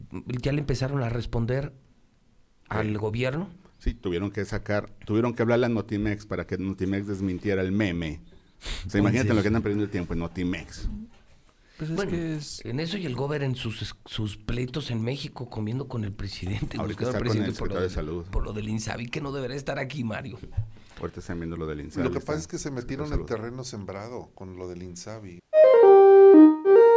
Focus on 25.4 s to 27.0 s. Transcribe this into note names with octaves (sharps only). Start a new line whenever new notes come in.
D#5
C5
A#4
G4
D#4
G4
A#4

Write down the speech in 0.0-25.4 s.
ya le empezaron a responder al Sí. gobierno. Sí, tuvieron que sacar, tuvieron que hablarle a Notimex para que Notimex desmintiera el meme. O sea, imagínate lo que andan perdiendo el tiempo en Notimex. Pues es bueno, que es... en eso y el gobierno en sus, sus pleitos en México comiendo con el presidente. Ahorita al está con el presidente por lo de del- Salud. Por lo del Insabi, que no debería estar aquí, Mario. Ahorita están viendo lo del Insabi. Lo que pasa es que se metieron en terreno sembrado con lo del Insabi.